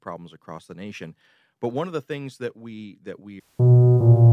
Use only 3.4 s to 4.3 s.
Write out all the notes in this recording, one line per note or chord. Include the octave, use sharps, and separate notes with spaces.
B2
A#2